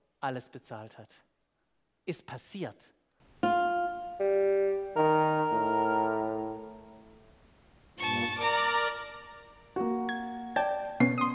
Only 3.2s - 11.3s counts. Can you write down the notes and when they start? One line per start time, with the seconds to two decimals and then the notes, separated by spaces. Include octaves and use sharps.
3.43 F4
4.19 G3
4.96 D#3 A#4
5.53 A2
7.99 G2 A#2 A5 C#6
8.38 A#4 D5 A#5 D6
9.76 A#3 F#4
10.09 G#6
10.56 D5 G5 A5 G#6
11.00 B2 B3 C#4 C7
11.18 C6 D#6